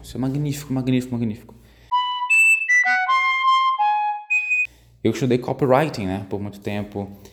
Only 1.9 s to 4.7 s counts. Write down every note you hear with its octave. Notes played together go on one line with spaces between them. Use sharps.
B5
E7
B6
F#5
C6
C6
G#5
D#7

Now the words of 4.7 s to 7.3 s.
Eu estudei copywriting né, por muito tempo.